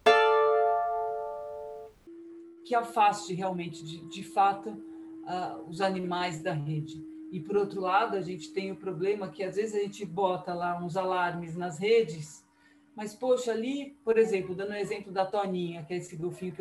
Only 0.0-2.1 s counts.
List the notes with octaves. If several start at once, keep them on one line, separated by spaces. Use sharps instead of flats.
A4 D5 F5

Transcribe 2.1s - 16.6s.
que afaste realmente, de, de fato, uh, os animais da rede. E, por outro lado, a gente tem o problema que, às vezes, a gente bota lá uns alarmes nas redes, mas, poxa, ali, por exemplo, dando o exemplo da Toninha, que é esse golfinho que